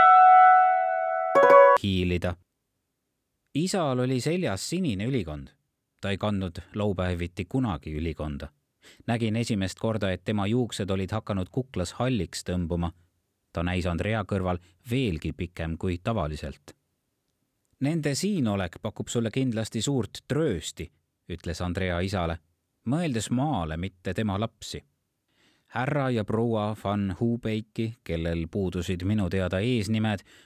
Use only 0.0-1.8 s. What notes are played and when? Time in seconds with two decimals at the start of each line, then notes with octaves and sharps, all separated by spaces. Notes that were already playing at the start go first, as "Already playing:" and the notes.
Already playing: E5 F#5
1.35 C#5
1.43 B4
1.50 C#5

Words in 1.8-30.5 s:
hiilida. isal oli seljas sinine ülikond. ta ei kandnud laupäeviti kunagi ülikonda. nägin esimest korda, et tema juuksed olid hakanud kuklas halliks tõmbuma. ta näis Andrea kõrval veelgi pikem kui tavaliselt. Nende siinolek pakub sulle kindlasti suurt tröösti, ütles Andrea isale mõeldes maale, mitte tema lapsi. härra ja proua Van Hubeiki, kellel puudusid minu teada eesnimed,